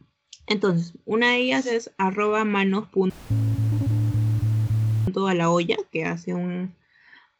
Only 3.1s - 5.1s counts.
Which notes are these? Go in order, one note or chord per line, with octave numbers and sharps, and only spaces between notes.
A2 C#4
A2
D4
C#4
A2 D4
A2
A2
A2